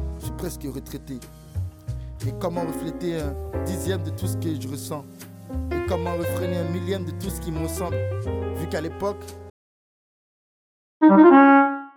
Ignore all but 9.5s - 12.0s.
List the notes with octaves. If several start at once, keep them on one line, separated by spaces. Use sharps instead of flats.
D#4
G3
D#4
F4
C#4